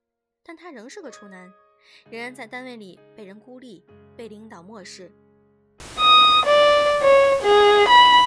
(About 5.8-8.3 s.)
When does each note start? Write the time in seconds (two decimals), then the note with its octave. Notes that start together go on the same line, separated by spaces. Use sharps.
5.99 D#6
6.46 D5
7.02 C#5
7.42 G#4
7.88 B5